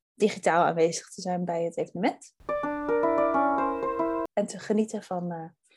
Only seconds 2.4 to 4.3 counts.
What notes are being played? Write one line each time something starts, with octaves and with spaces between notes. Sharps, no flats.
D5
D4
A#4
E4
D5
C#4
C5
C5
E4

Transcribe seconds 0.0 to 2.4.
digitaal aanwezig te zijn bij het evenement.